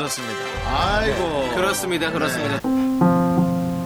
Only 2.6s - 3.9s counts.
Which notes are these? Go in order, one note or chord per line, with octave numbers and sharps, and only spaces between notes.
C4
F3
F3